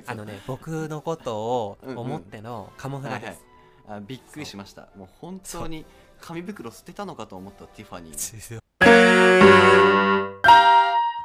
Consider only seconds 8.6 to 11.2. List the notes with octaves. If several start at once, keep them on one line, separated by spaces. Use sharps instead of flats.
F#3 A#3 G#6
G2
G4 F5 A#5 G6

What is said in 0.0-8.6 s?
あのね僕のことを思ってのカモフラです、あびっくりしました。もう本当に紙袋捨てたのかと思ったティファニー。